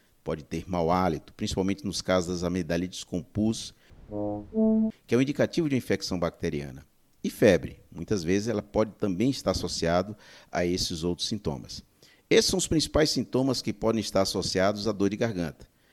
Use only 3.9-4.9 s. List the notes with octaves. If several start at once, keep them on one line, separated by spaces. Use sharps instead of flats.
G#2
A3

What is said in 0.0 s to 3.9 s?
Pode ter mau hálito, principalmente nos casos das amidalites com pus,